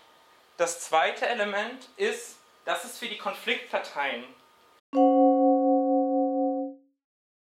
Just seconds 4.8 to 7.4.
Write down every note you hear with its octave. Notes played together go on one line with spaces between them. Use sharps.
C#4 C5 F#5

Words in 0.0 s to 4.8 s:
Das zweite Element ist, dass es für die Konfliktparteien